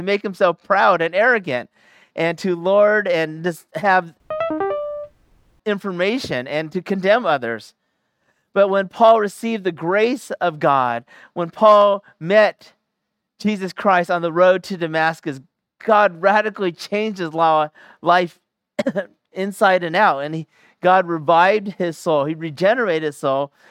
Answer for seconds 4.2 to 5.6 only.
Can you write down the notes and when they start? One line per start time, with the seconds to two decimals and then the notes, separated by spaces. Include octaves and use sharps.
4.30 D#5
4.40 E5
4.50 D#4
4.60 G4
4.70 D5